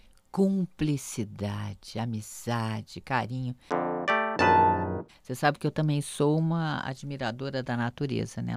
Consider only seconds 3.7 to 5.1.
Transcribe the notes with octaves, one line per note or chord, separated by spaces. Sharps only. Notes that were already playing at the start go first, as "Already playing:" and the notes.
F2 D3
A3 G4 D5
A#1 F#2 D#3 B4 A5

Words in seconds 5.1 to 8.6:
Você sabe que eu também sou uma admiradora da natureza, né?